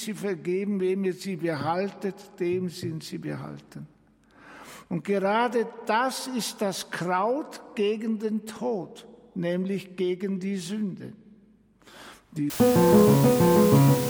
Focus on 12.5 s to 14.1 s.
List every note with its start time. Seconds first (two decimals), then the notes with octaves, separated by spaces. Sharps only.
12.60 B3
12.76 F3
12.92 G#3
13.07 C#3
13.24 B3
13.40 F3
13.56 G#3
13.72 C#3
13.88 B3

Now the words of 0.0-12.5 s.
sie vergeben, wem ihr sie behaltet, dem sind sie behalten. Und gerade das ist das Kraut gegen den Tod, nämlich gegen die Sünde. Die